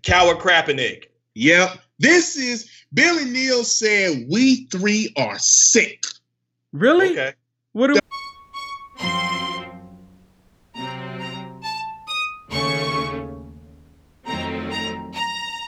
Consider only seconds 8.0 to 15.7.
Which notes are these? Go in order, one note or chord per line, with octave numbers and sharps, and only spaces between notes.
C#6
C#6
F#2 F3 C4 C6
C3 F#3 C4 A#5
A#5
A5
D#6
D#2 C#3 A3 C#4 C#6
F2 D#3 F#3 A3 C4 A#5
A#5
A#5